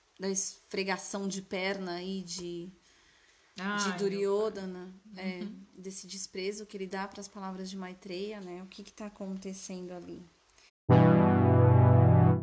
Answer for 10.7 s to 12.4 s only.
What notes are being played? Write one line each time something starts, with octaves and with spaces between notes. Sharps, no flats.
G2 B2 E3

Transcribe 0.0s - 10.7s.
da esfregação de perna aí de, de Duryodhana, é, uhum. desse desprezo que ele dá para as palavras de Maitreya, né, o que está acontecendo ali?